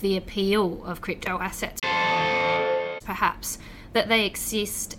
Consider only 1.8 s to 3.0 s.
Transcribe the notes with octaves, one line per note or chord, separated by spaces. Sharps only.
A4 C5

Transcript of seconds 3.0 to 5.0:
perhaps, that they exist